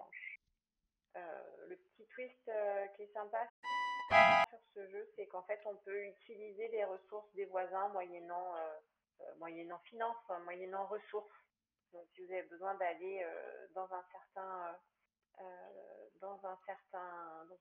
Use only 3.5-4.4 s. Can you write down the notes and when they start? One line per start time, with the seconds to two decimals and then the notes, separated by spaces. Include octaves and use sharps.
3.65 B5
4.11 E5 F5 G5 G#5 B5 D#6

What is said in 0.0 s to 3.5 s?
manches. Euh, le petit twist euh, qui est sympa